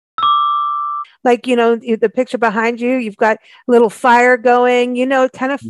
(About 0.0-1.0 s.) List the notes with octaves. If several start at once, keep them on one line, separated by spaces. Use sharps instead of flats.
D6 E6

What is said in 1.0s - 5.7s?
like you know, the picture behind you, you've got a little fire going. You know, it kind of mm-hmm.